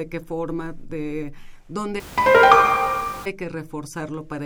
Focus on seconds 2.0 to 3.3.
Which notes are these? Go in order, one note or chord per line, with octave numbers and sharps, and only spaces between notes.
B5
C5
A#4
G5
D6